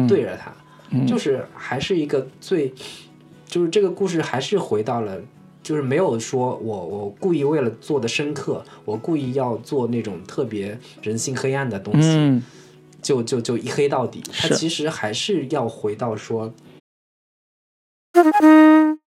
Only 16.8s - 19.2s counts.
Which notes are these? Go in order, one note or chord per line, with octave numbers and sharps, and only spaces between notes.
F4
D#4
G#5
D#4